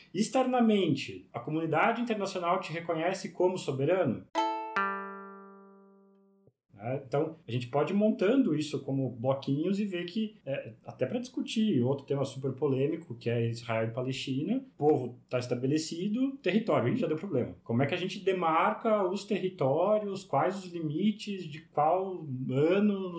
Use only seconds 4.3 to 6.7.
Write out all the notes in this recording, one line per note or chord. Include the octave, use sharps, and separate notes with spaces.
E4 A4
G3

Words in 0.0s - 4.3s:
Externamente, a comunidade internacional te reconhece como soberano.